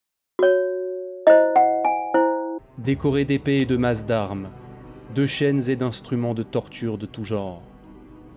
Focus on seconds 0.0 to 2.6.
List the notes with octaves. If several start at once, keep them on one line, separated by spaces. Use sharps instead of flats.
F#4 C#5
E4 C5 D#5
F#5
G#5
E4 C5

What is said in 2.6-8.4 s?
décorée d'épées et de masses d'armes, de chaînes et d'instruments de torture de tout genre.